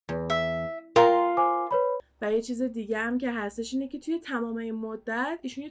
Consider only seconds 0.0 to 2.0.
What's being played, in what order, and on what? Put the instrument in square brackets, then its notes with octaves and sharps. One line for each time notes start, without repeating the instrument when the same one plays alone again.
[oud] E2
[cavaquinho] E5
[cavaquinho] F4 C6 [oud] A#4 [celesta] G5
[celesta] C5 G#5 D6
B4 C#5 B5